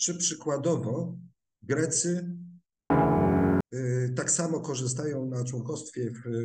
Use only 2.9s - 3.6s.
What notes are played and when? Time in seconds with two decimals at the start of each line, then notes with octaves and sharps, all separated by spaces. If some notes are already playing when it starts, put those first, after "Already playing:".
Already playing: E1 D2 C#3 E3
3.13 F#2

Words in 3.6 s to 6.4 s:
tak samo korzystają na członkostwie w